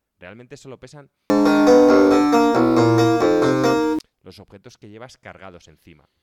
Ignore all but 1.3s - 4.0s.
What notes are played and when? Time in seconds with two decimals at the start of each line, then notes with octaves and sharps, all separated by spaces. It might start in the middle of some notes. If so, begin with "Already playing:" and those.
Already playing: G#2 D4
1.46 D#3
1.67 B3
1.89 D#2
2.11 D3
2.33 A#3
2.54 B1 E4
2.77 A#2
2.98 A#3
3.20 F2 D#4
3.42 C3
3.64 A#3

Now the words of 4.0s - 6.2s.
los objetos que llevas cargados encima.